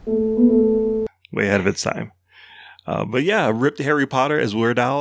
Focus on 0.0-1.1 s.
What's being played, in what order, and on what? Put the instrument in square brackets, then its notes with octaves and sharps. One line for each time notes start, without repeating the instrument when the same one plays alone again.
[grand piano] A3
B3
A3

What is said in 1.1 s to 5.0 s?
way ahead of its time. Uh, but yeah, ripped Harry Potter as Weird Al.